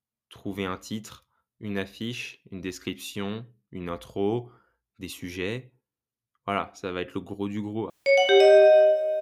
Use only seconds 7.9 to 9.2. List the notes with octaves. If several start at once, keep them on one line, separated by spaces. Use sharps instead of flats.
C#5
F#5
G4
D#5